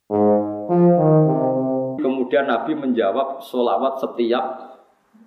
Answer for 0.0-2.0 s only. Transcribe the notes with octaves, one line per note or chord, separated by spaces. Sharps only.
G#2
F3
D#3
C3
C3